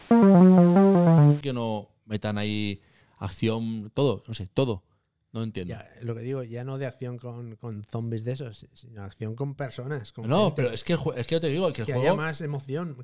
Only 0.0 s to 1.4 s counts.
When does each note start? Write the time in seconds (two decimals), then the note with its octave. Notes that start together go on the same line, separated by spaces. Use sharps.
0.11 A#3
0.22 G3
0.34 F3
0.41 F#3
0.58 F3
0.76 G3
0.95 F3
1.07 E3
1.18 D3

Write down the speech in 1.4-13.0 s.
que no metan ahí acción, todo, no sé, todo. No entiendo. Ya, lo que digo, ya no de acción con, con zombies de esos, sino acción con personas. Con No, gente, pero es que, el es que yo te digo que el que haya juego, más emoción.